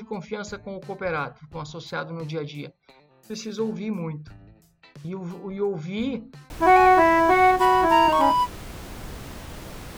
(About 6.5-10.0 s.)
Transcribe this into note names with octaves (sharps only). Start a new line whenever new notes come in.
E4
F#4 F#5
G#5
F#5
E4 E5
F#4 F#5
F#4 B5
E4
A#5
D#4
C#6
C#4 B5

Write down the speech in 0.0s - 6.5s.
confiança com o cooperado, com o associado no dia a dia? Precisa ouvir muito. E, e ouvir